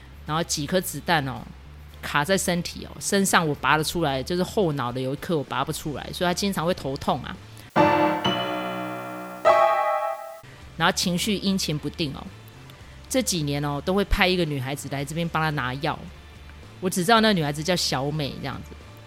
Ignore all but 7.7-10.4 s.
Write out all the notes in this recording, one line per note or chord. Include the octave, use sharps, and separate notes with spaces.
G1 F2 G#2 D5 A5
B1 F#7
D#5 E5 G5 G#5 C#6